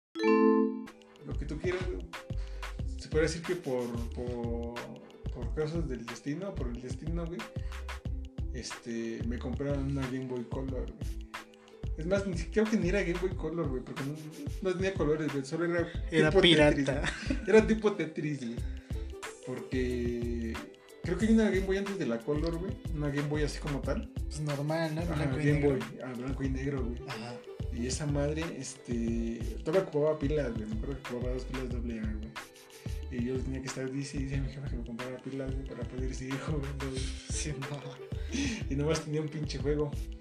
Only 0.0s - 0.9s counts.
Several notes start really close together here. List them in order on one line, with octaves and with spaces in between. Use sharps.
E4 A4 A3 C4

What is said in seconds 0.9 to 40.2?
lo que tú quieras, se puede decir que por, por, por casos del destino, por el destino, güey, este, me compraron una Game Boy Color. Es más, ni siquiera creo que ni era Game Boy Color, güey, porque no, no tenía colores, güey, solo era Era tipo pirata. Tetris, era tipo Tetris, güey. Porque creo que hay una Game Boy antes de la Color, güey. Una Game Boy así como tal. Pues normal, ¿no? Ajá, Blanco y Game negro. Boy, ah, blanco y negro, güey. Ajá. Y esa madre, este. Todavía ocupaba pilas, güey. Me acuerdo que ocupaba dos pilas doble A, güey. Y yo tenía que estar dice, dice a mi jefa que me comprara pilas, güey, para poder seguir jugando, güey. Sí, no. Y nomás tenía un pinche juego.